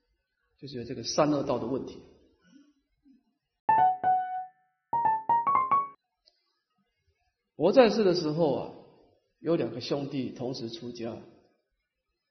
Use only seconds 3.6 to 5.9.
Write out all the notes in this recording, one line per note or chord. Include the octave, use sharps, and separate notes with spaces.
A5
F#5
F#5
A#5
A5
A#5
C#6
C6
C#6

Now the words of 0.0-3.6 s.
就是有这个三恶道的问题。